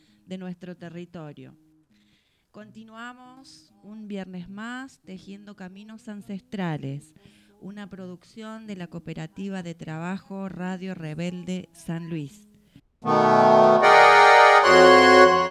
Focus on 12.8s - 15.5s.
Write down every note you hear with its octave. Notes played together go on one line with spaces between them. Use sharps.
B2 D#3 A3 B3
G#4 A#4 D5 D#5 F#5 G5
F2 F#4 C#5 C6 F#6